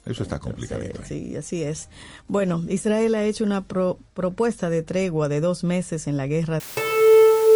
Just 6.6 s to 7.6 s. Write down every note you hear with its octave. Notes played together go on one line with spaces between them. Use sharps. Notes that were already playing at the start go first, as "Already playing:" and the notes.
A4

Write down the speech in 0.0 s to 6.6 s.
eso está complicado. Sí, sí, así es. Bueno, Israel ha hecho una pro- propuesta de tregua de dos meses en la guerra